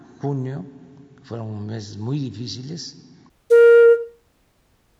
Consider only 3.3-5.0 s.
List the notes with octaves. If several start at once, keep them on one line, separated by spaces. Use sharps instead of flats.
A#4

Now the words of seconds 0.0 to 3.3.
junio, fueron meses muy difíciles,